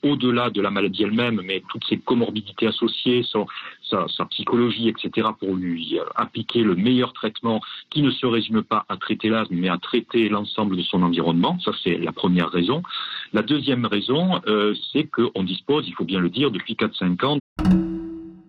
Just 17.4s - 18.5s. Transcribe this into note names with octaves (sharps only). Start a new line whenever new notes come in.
D#4
F#3
E4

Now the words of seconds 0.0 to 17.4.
au-delà de la maladie elle-même, mais toutes ses comorbidités associées, son, sa, sa, psychologie, etc., pour lui appliquer le meilleur traitement qui ne se résume pas à traiter l'asthme, mais à traiter l'ensemble de son environnement. Ça, c'est la première raison. La deuxième raison, euh, c'est qu'on dispose, il faut bien le dire, depuis 4-5 ans,